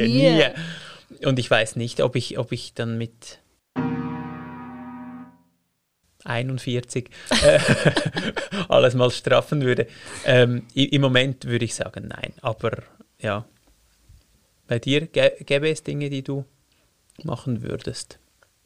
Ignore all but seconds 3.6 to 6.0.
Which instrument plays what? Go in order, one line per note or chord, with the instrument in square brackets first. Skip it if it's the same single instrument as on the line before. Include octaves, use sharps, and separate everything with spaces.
[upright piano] F2 B2 D#3